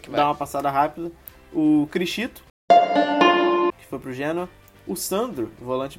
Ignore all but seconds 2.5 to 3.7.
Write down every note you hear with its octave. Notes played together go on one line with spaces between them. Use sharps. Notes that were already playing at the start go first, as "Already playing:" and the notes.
F5
D4
F4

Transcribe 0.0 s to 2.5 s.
vai. dar uma passada rápida. O Crichito,